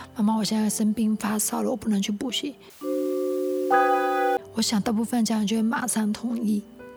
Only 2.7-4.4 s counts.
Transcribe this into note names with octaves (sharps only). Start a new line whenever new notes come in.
D4 F#4 C5
B4 G5 D#6 G#6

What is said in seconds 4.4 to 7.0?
我想大部分家长就会马上同意，